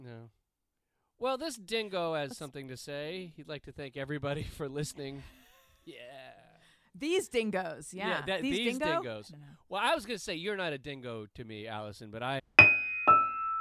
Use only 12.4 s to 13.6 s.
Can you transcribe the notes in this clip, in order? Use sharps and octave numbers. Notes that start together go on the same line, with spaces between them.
D#7
E6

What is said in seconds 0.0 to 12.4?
No. Well, this dingo has something to say. He'd like to thank everybody for listening. Yeah. These dingoes, yeah. that- these, these dingo? dingoes. I. Well, I was going to say you're not a dingo to me, Alison, but I